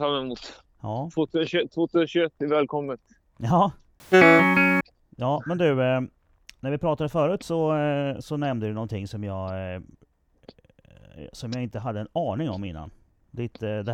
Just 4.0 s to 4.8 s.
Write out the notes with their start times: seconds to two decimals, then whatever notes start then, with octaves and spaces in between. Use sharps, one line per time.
4.13 F#3
4.21 E3 C#4
4.39 F#3
4.57 C#4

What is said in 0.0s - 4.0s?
fram emot. Ja. 2021, 2021 är välkommet. Ja,